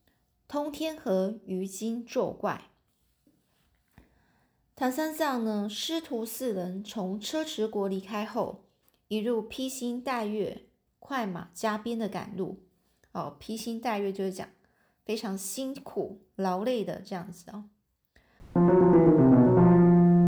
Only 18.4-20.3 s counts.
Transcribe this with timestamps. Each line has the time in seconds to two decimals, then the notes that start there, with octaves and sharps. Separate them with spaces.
18.55 F3
18.68 F#3
18.81 F3
18.93 E3
19.06 D#3
19.18 C3
19.32 B2
19.46 F#3
19.57 F3